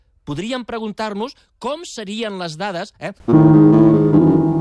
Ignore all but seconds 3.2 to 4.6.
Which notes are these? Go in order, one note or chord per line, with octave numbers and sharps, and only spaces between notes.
A#2
A2 D#3
G#2
A2
G#2
G2 E3
F2
F#2